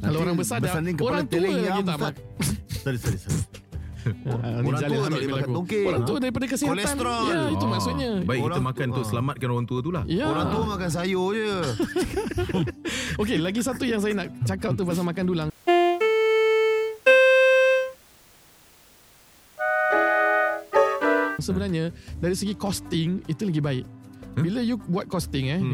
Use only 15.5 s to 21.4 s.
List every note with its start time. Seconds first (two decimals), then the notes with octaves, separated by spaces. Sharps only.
15.68 F4
16.01 A4
17.07 C5
19.61 D#5 F#5
19.90 E4 G#4 D5
20.73 G4 A4 C#5 D#5
21.01 D4 G4 A#4 B4 E5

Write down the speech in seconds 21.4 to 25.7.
Sebenarnya Dari segi costing Itu lagi baik bila you buat costing eh hmm.